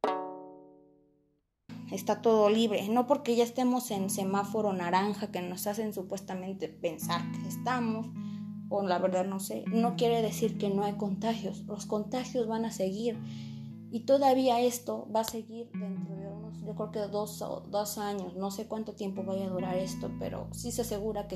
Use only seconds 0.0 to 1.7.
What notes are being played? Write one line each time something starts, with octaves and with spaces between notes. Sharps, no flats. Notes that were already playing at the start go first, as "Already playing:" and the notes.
D3 F#3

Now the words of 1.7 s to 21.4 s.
está todo libre, no porque ya estemos en semáforo naranja que nos hacen supuestamente pensar que estamos, o la verdad no sé, no quiere decir que no hay contagios. Los contagios van a seguir y todavía esto va a seguir dentro de unos, yo creo que dos, dos años, no sé cuánto tiempo vaya a durar esto, pero sí se asegura que